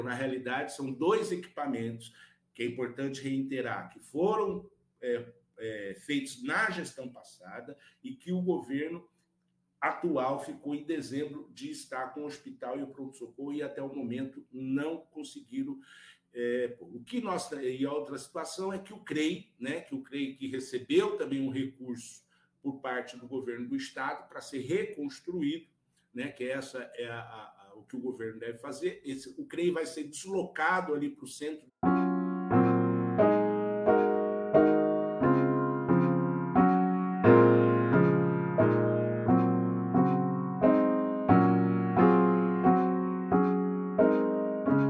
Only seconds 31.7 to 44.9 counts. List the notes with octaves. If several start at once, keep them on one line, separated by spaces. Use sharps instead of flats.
F#3 C#4 F4
A#2 F#3 C4
G#3 D#4 G#4
G#3 D#4 F#4 A#4
D#3 G#3 D#4 F#4 A#4
C#3 G#3 C4 F4
C#3 F3 C4
F#3 C#4 F#4
A#2 G#3 C4 F4 A#4
C#3 F3 G#3
A#2 G#3 D#4
A#2 F#3 C4
C#3 F#3 C4 F#4
G#3 C4 D#4
A#2 F#3 C#4
F#3 C4 F4 G#4
F#3 C4 F#4
F#3 C#4 G#4
G#3 C4 D#4 A#4
C#3 G#3 C#4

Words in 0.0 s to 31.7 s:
na realidade, são dois equipamentos que é importante reiterar que foram é, é feitos na gestão passada e que o governo atual ficou em dezembro de estar com o hospital e o pronto-socorro e até o momento não conseguiram é, o que nós e a outra situação é que o CREI, né, que o CREI que recebeu também um recurso por parte do governo do estado para ser reconstruído, né, que essa é a, a, o que o governo deve fazer. Esse, o CREI vai ser deslocado ali para o centro